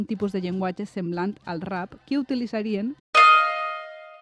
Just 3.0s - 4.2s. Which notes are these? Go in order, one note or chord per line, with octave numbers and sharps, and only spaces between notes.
D#5 F5